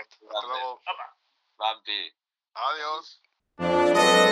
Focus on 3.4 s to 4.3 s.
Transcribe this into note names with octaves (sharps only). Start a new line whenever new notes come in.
F2 D4
F#3 G#3 C4 A4 B4 D#5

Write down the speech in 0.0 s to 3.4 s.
Hasta Grande. luego. Bambi. Adiós.